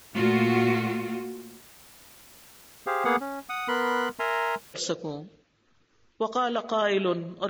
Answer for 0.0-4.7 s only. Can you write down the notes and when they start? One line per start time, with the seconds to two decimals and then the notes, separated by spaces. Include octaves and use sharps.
0.14 A#2 A3 F4 F#4
2.87 G4 G#4 C5 F5
3.05 A#3 B3 G#4 F5 F#5
3.21 C#4
3.49 F#5 D#6
3.68 B3 A#4 B5 C6 F#6
4.19 A#4 E5 G#5 A#5 C6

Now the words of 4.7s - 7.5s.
سکوں۔ وقال قائل اور